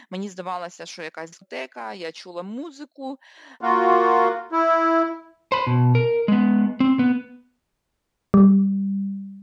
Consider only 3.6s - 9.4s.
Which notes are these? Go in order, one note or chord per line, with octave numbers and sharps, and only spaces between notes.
A#3 F4 F#4
E4
C5 B5
B2
A#4
G#3 B3
C4
B3
G3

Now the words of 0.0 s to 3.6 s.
Мені здавалося, що якась дискотека, я чула музику,